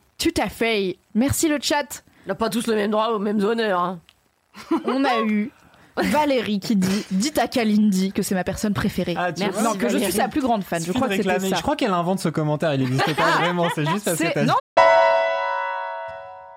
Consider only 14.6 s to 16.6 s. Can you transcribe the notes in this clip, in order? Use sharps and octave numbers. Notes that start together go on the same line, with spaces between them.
C#5 E5 F#5 A#5 B5